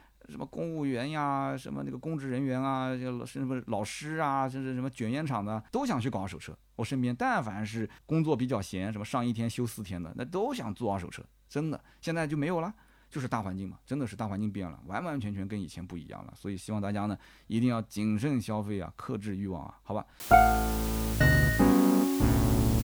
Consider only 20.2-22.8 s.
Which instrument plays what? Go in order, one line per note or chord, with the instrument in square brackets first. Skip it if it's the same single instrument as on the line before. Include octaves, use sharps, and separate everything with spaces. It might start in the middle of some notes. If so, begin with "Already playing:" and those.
[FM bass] A1 [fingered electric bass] A2 [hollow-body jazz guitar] F5 F#5
[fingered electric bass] D2 B2 D3 [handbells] D#5 F#6 A#6
[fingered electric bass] F#3 G3 B3 [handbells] C#4 F#4
[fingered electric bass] D1 B1 D4 [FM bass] A2